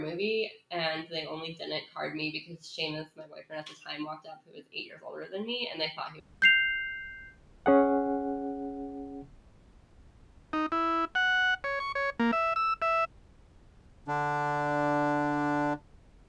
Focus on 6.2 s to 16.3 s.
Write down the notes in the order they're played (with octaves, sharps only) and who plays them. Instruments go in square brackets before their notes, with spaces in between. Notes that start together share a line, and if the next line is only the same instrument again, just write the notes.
[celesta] G6 C7 F7
[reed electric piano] C#4 G#4 F#5
[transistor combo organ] D#4
E4
F#5
C#5
C#6
C#5
A#3
E5
E6
E5
[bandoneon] D3 D4